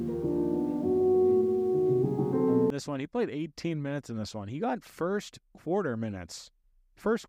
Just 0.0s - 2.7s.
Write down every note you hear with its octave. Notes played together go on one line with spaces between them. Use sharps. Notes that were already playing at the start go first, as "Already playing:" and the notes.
Already playing: D#2 F3
A#3
F3 D4
D#4
B3
B3
F#2 F#4
B3
A#3
A2
A#3 F#4
A#3
D#3
C3
F#3 G#4
F#3
C4 A4
B2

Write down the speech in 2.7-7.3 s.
this one. He played 18 minutes in this one. He got first quarter minutes. First